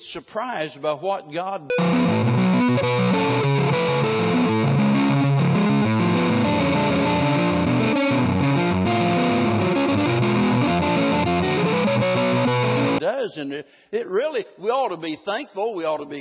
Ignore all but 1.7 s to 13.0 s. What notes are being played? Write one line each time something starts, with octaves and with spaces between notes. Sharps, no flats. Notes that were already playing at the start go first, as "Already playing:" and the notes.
Already playing: B4
F3
B3
A2
B2
F#3
B3
B2
C#5
B2 B4
F#3
C#4 A4
B2
C#3 G#4
F3
A4
A3 B4
C#3
A2 A4
F3
B3
A2
C#3
G#3
C#4
C#3
C#3
F3
G#3
C#3
A2
F3
B3
A2
F2 D4
D3 C#4
G#3 D4
F2 C#4
F2 D4
C#3
F3
F2
B2
A3
C#4
B2
F#2
C#3
F3
F#2
A2 F4
F3
B3
A2
G#2
F#3
C#4
G#2 C#4
D4
B2 F4
G#3 F4
B3 F#4
B2
D4
F2 F4
F3 D4
A3 C#4
F2 D4
F2 F4
D3 F#4
F3 G#4
A4
G#3 B4
B2 C#5
F#3 C#5
B3 C#5
B2
B2 B4
A3
C#4